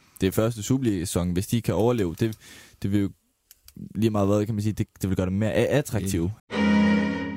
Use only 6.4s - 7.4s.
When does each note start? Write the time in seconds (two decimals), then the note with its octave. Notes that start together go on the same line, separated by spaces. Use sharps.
6.50 F2 G#2 G#3 C#4 A#4 B4